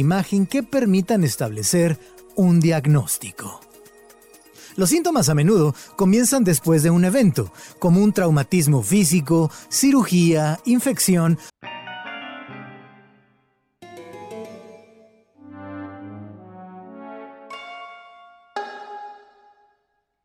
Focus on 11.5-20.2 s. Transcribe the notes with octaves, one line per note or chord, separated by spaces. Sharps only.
B1 G3 D#5 A#5
F#5
A3 C#4 D5 F5
C4 D4 E5
C3 G#3 G4
F4
E3
G#4
A3
D5
G2 C4 D4
G#2
F#3
A3 C#4
F5 C#6
G#4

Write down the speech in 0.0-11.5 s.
imagen que permitan establecer un diagnóstico. Los síntomas a menudo comienzan después de un evento, como un traumatismo físico, cirugía, infección